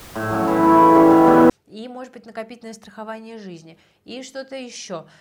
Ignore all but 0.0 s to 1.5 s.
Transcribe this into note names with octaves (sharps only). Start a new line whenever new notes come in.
A2
F#3 C#4
E3
A3 E4
C#3
G3 C#4
B2
G3 B3 E4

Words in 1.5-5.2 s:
и, может быть, накопительное страхование жизни, и что-то еще.